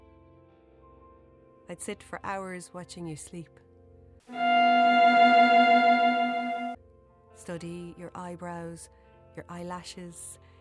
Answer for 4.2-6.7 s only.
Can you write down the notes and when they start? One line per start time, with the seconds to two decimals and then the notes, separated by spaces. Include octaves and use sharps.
4.33 B3 F5